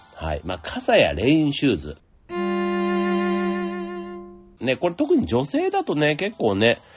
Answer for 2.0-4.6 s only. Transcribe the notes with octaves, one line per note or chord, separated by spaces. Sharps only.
G3 F4